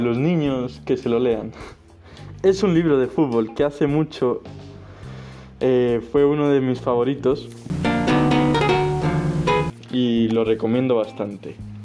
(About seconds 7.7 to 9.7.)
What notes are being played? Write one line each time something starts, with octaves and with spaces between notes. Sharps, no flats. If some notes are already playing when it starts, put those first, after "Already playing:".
Already playing: F2 D3 F#3
A#3 D4
D2 D3 F#3 B3 D#4
B3 D#4
A#4
G#4
F#4 A#4
D#2 D3 F3
G#4 B4